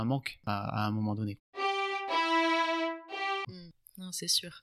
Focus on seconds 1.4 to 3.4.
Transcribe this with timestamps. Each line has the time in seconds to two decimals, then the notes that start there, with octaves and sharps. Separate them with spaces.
1.58 G4
2.10 E4
3.13 G4